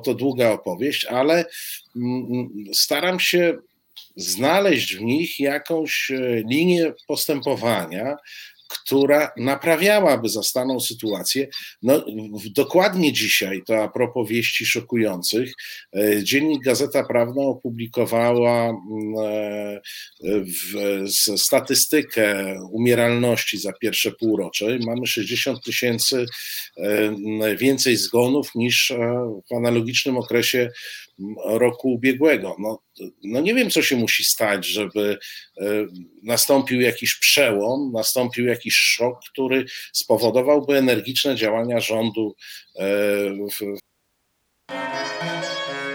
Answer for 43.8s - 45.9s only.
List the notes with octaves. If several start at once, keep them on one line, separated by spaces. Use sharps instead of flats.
F#2 C3 C4
C#3 E4
D#5
E3
C#5
C#3